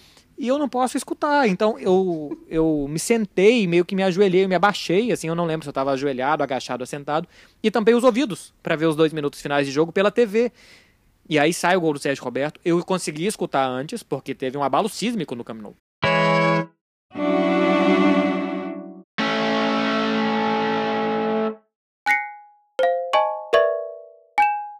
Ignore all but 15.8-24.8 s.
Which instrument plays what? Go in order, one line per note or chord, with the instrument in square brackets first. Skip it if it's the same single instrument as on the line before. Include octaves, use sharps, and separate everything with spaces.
[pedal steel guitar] E3 G#3 E4 [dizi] C#5
[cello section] F#3 G3 C#4 D4 E4 F#4
[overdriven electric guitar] A3 C#4
[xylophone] G#5 F#6 A#6 C7 C#7
C5 F5
D#5 G#5 A5 C#6
A#4 B4 D5 E5 C#6 G#6
G#5 G6 E7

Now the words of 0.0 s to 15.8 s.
e eu não posso escutar. Então eu, eu me sentei, meio que me ajoelhei, me abaixei, assim, eu não lembro se eu estava ajoelhado, agachado ou sentado, e tampei os ouvidos para ver os dois minutos finais de jogo pela TV. E aí sai o gol do Sérgio Roberto. Eu consegui escutar antes, porque teve um abalo sísmico no Camp Nou.